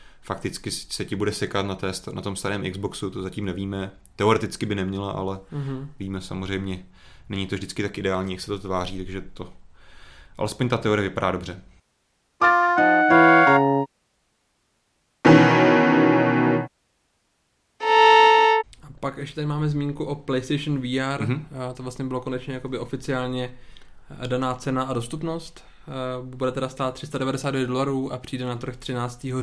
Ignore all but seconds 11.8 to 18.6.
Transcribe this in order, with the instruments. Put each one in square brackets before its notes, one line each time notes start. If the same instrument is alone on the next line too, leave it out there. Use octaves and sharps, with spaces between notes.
[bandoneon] F4 [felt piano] D6 F6 A6
[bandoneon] F3 [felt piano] D#4 [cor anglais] F#5
[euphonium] E3 [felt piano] E4 [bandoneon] C#5 F5
[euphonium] C#3 [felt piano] A#5
[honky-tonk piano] B2 D#3 E3 C#4
[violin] A4 A#5